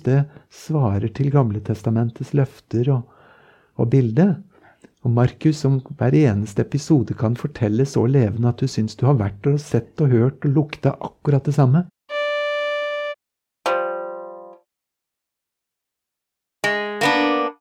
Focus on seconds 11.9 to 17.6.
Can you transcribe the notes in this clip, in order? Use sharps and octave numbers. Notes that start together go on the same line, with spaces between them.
D5
F3 G3
G#3
A#3 B3 D4